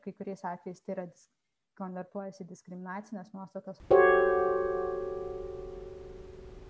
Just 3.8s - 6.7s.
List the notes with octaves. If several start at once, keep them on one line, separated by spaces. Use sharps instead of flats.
F#4 G4 A4 C5 C#5